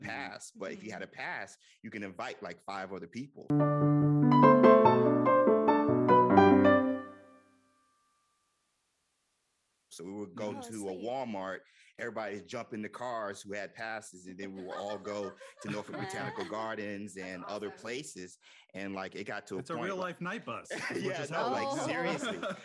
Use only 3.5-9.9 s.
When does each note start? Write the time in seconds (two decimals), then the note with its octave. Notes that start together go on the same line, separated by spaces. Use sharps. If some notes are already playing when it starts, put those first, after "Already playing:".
Already playing: D3
3.60 D4
3.81 D3
4.02 D3
4.22 B3
4.31 B5
4.43 A3 C5 C6
4.63 A3 C5 C6
4.85 B2 A4 A5
5.05 D4
5.26 D4 C5 C6
5.47 A3
5.67 D4 A4 A5
5.88 B2
6.08 F#3 B4 B5
6.30 G2
6.37 G4 G5
6.51 C4
6.64 D5